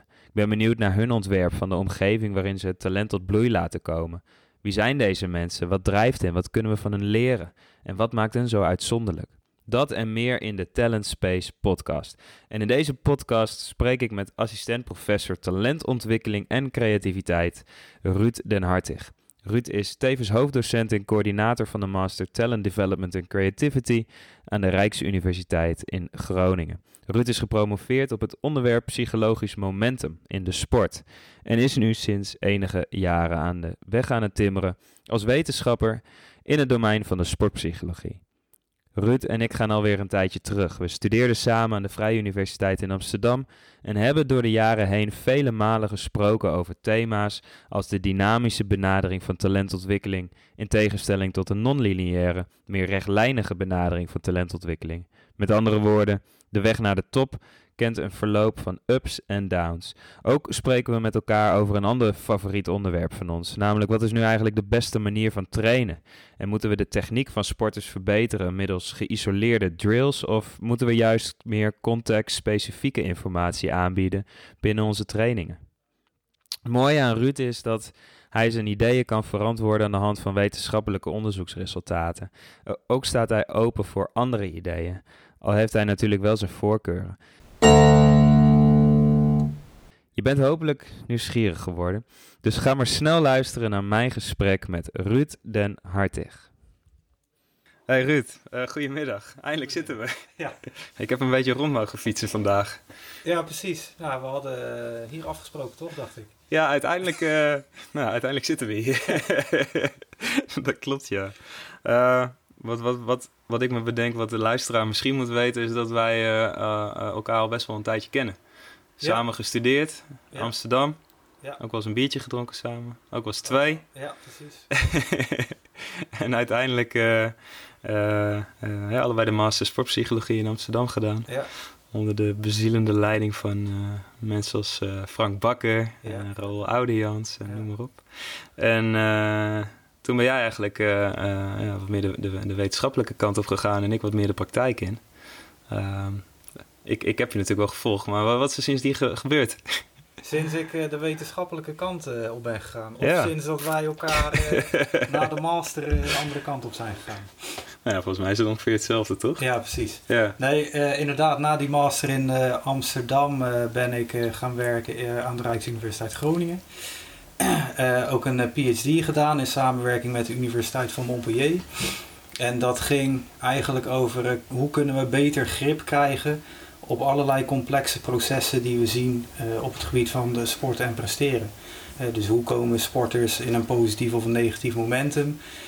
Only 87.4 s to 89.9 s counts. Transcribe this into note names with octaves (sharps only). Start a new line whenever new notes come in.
D2 A#5